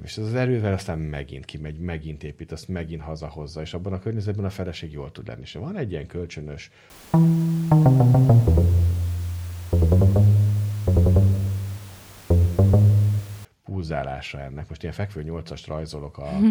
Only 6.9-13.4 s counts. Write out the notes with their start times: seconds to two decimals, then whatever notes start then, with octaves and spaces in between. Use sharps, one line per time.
7.14 E3
7.71 D#3
7.86 C3
8.00 B2
8.14 C3
8.29 A#2
8.47 E2
8.57 F2
9.73 F2
9.82 E2
9.92 F#2
10.01 G2
10.16 G#2
10.87 F#2
10.97 F2
11.06 F#2
11.16 G2
12.30 F2
12.59 G2
12.73 G#2